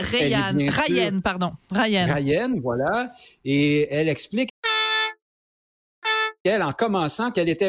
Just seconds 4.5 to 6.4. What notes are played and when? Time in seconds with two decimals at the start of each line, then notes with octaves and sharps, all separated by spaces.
4.65 F4 A4
6.04 F4 A4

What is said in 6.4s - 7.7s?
elle, en commençant, qu'elle était